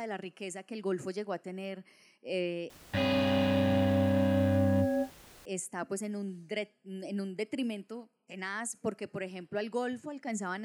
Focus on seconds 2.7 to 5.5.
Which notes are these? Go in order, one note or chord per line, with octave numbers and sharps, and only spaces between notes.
G2 C4 G#4 C#5